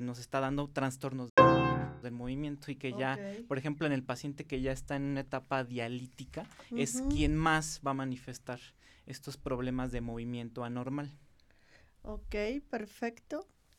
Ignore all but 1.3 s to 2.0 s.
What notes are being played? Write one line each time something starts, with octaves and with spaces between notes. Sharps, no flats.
D2 C3 E3 C5